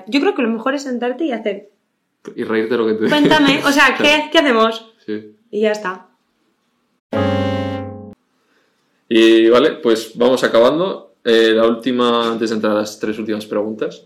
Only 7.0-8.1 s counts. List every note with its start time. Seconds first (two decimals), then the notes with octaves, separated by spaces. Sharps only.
7.13 G2 A3 C4 C#4 G#4